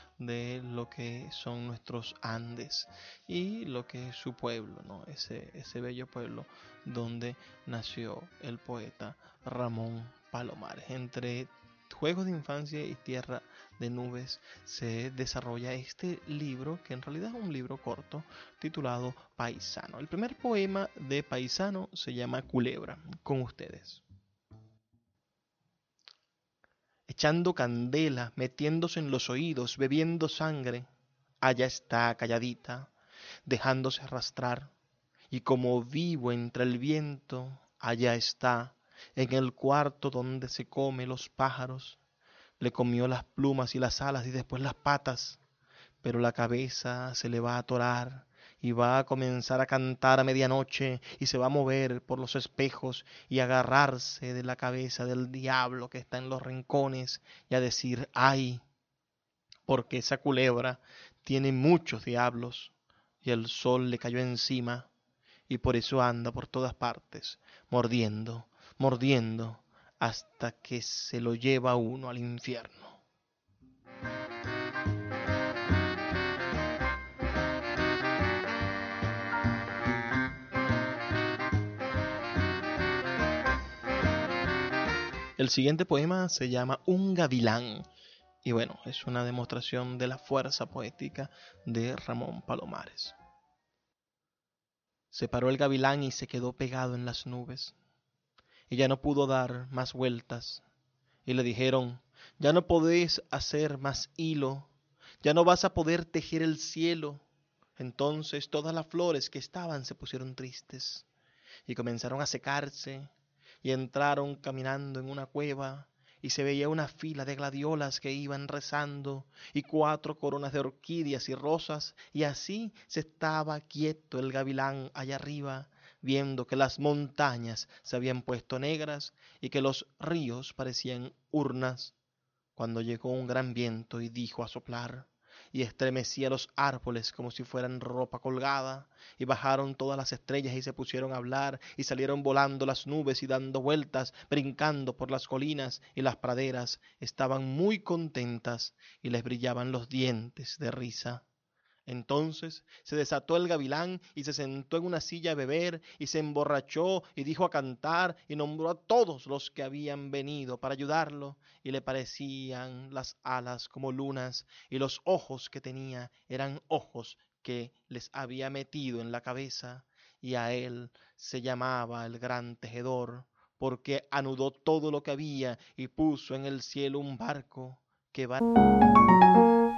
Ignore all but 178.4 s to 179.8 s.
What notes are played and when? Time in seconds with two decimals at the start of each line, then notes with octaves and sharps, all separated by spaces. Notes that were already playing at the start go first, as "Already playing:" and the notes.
Already playing: A#3
178.56 C#2 F#5
178.81 A#2 G#5
178.95 C#6
179.08 F#3 A#5
179.22 G#5
179.34 A#3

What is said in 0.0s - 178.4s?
de lo que son nuestros Andes y lo que es su pueblo, ¿no? Ese, ese bello pueblo donde nació el poeta Ramón Palomares. Entre Juegos de Infancia y Tierra de Nubes se desarrolla este libro, que en realidad es un libro corto, titulado Paisano. El primer poema de Paisano se llama Culebra, con ustedes. Echando candela, metiéndose en los oídos, bebiendo sangre, allá está calladita, dejándose arrastrar, y como vivo entre el viento, allá está, en el cuarto donde se come los pájaros. Le comió las plumas y las alas y después las patas, pero la cabeza se le va a atorar y va a comenzar a cantar a medianoche y se va a mover por los espejos y agarrarse de la cabeza del diablo que está en los rincones y a decir ay, porque esa culebra tiene muchos diablos y el sol le cayó encima y por eso anda por todas partes, mordiendo, mordiendo, hasta que se lo lleva uno al infierno. El siguiente poema se llama Un gavilán. Y bueno, es una demostración de la fuerza poética de Ramón Palomares. Se paró el gavilán y se quedó pegado en las nubes. Ya no pudo dar más vueltas. Y le dijeron, ya no podés hacer más hilo, ya no vas a poder tejer el cielo. Entonces todas las flores que estaban se pusieron tristes y comenzaron a secarse y entraron caminando en una cueva y se veía una fila de gladiolas que iban rezando y cuatro coronas de orquídeas y rosas, y así se estaba quieto el gavilán allá arriba, viendo que las montañas se habían puesto negras y que los ríos parecían urnas, cuando llegó un gran viento y dijo a soplar, y estremecía los árboles como si fueran ropa colgada, y bajaron todas las estrellas y se pusieron a hablar, y salieron volando las nubes y dando vueltas, brincando por las colinas, y las praderas estaban muy contentas, y les brillaban los dientes de risa. Entonces se desató el gavilán y se sentó en una silla a beber y se emborrachó y dijo a cantar y nombró a todos los que habían venido para ayudarlo y le parecían las alas como lunas y los ojos que tenía eran ojos que les había metido en la cabeza y a él se llamaba el gran tejedor porque anudó todo lo que había y puso en el cielo un barco que va